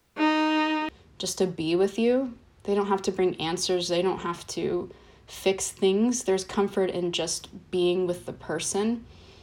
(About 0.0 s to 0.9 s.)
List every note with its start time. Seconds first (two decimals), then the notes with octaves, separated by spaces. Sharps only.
0.18 D#4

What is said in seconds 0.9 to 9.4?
just to be with you. They don't have to bring answers. They don't have to fix things. There's comfort in just being with the person.